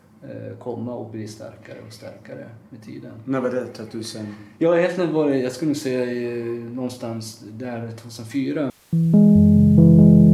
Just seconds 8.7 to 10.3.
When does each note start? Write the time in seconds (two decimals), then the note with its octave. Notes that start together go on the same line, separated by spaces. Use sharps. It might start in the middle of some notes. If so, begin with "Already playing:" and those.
8.93 E3
9.14 G#3
9.35 F#2
9.56 C#3
9.78 E3
9.99 G#3